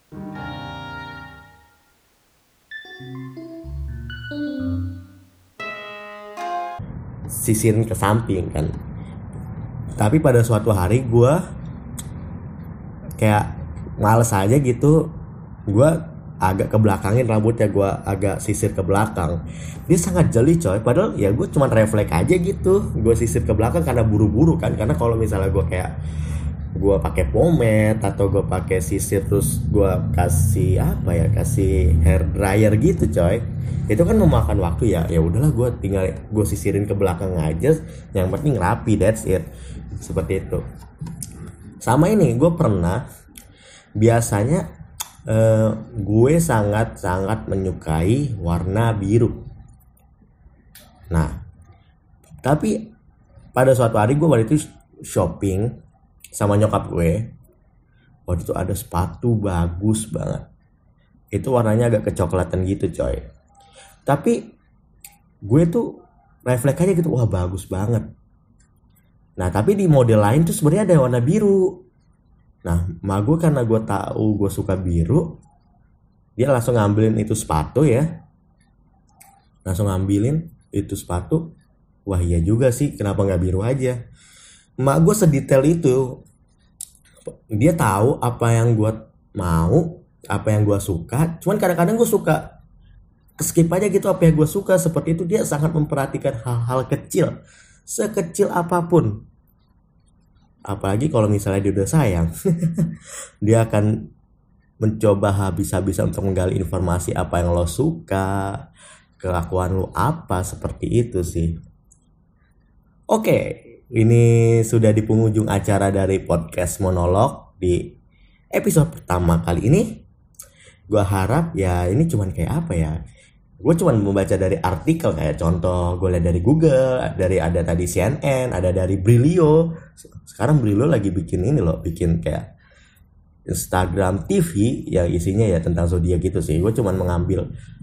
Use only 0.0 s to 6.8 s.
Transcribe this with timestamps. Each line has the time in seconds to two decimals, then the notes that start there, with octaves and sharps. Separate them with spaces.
0.12 D2 G2 D#3 G3
0.35 D#2 C3 D4 A#4 D5 G#5
2.71 A6
2.85 F#4
3.00 C3
3.15 C6
3.37 E4
3.64 C#2
3.88 A#2
4.10 F#6
4.31 D4
4.47 C4
4.59 F#2
5.60 G#3 E5
6.37 F4 G#4 C5